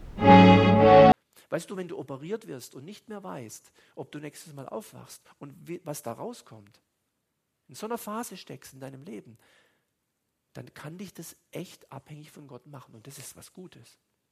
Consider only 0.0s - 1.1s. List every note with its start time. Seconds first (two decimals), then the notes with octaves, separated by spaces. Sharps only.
0.20 G#2 F#3 A3 C#4 G#4
0.78 D#3 A3 C#4 F#4